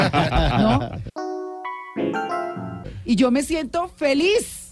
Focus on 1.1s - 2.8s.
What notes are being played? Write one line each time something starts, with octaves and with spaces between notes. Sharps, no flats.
D#4 F#4
B5 C#6
A2 C#3 E3 F3 G#3
A4 G5 F6
F4 E5 F5
A#1 F#2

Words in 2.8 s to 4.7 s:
Y yo me siento feliz.